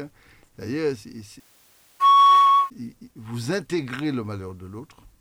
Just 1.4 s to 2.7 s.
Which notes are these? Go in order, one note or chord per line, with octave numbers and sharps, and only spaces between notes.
C#6